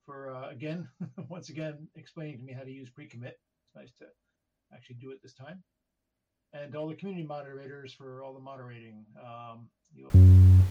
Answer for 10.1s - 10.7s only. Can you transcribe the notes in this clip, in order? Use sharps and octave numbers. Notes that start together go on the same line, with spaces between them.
F#2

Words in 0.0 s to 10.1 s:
for uh, again, once again, explaining to me how to use pre-commit. It's nice to actually do it this time. And all the community moderators for all the moderating. Um, you